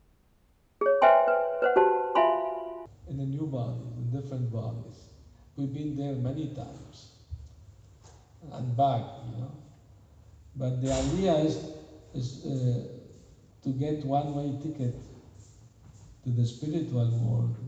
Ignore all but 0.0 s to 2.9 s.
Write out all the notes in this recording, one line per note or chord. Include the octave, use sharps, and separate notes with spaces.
G#4 C#5
B4 C5 E5 G5 G#5 C6
B4
B4 C5 F#5
F#4 G4 C5 A5
F4 E5 F5 G#5 B5 C6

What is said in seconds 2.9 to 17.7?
in a new body, in different bodies. We've been there many times and back, you know. But the idea is, is uh, to get one-way ticket to the spiritual world.